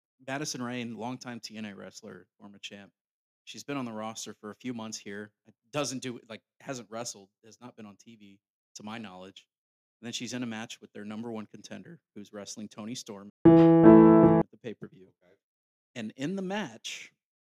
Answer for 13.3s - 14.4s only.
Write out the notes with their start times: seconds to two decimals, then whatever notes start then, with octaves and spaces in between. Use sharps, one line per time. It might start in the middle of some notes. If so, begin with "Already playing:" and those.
13.45 E3
13.84 A3 E4
14.23 E3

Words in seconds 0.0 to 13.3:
Madison Rayne, longtime TNA wrestler, former champ. She's been on the roster for a few months here. Doesn't do like hasn't wrestled, has not been on TV to my knowledge. And then she's in a match with their number one contender, who's wrestling Toni Storm